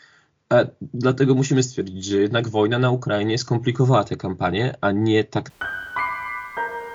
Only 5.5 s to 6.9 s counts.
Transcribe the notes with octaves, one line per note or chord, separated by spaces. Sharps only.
F#6 G6
B5 D6 C7
A#4 A#5 G6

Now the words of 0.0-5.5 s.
E, dlatego musimy stwierdzić, że jednak wojna na Ukrainie skomplikowała tę kampanię, a nie tak